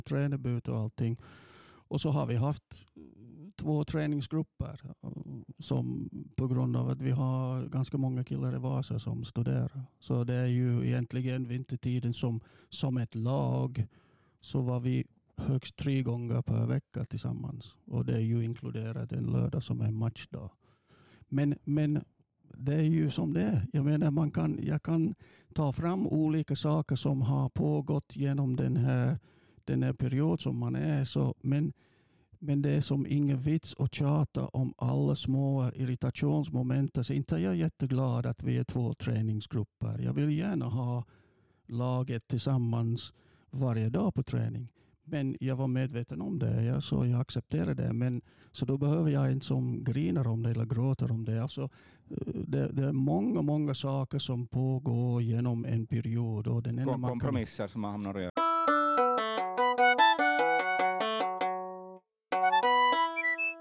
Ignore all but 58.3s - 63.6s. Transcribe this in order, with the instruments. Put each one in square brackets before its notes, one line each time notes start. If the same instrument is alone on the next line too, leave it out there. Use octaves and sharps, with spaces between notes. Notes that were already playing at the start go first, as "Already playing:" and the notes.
[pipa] E4 [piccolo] E6
[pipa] D4
B3
A3
F#3
[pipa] B3 [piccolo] B5
[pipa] B3 [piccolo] F#5
[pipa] E4 [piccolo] A5
[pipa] D4 [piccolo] F#5
[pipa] E3
F#3
F#3
A3
F#3
F#3
F#3
[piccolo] F#5
A5
[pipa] B3 [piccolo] B5
[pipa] E4
[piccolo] D7
B6
E7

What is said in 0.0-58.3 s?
är tränarbyte och allting. Och så har vi haft två träningsgrupper eh, som på grund av att vi har ganska många killar i Vasa som studerar. Så det är ju egentligen vintertiden som, som ett lag så var vi högst tre gånger per vecka tillsammans. Och det är ju inkluderat en lördag som är matchdag. Men, men det är ju som det är. Jag menar, man kan, jag kan ta fram olika saker som har pågått genom den här den här perioden som man är. Så, men, men det är som ingen vits att tjata om alla små irritationsmoment. Så inte är jag jätteglad att vi är två träningsgrupper. Jag vill gärna ha laget tillsammans varje dag på träning. Men jag var medveten om det, ja, så jag accepterade det. Men, så då behöver jag inte som grinar om det eller gråter om det. Alltså, eh, det, det är många, många saker som pågår genom en period. Och den Kom, kompromisser kan, som man hamnar i.